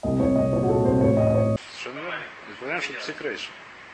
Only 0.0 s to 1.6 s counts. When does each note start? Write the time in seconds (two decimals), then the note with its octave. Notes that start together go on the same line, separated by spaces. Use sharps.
0.03 C2 D#5
0.20 C2 C#5
0.36 C2 D#5
0.52 A#2 C#5
0.63 F#4
0.69 A#2 A4
0.84 C2 C5
1.01 A1 C#5
1.17 A2 D#5
1.27 D#5
1.34 C#5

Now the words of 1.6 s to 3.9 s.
Совершенно верно. И Проблема, что это Идеально. псикрейш.